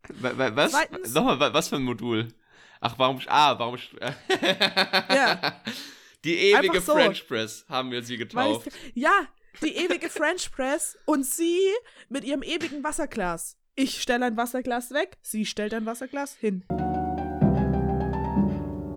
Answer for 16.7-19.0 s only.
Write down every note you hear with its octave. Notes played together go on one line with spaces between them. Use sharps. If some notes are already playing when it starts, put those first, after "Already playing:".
Already playing: D#2 D3 F#3 F5
F#5
F#5
G5
C#2 C3 E3 G3 G5
G#5
G5
G5
G#5
A5
A#5
F#2 D3 F#3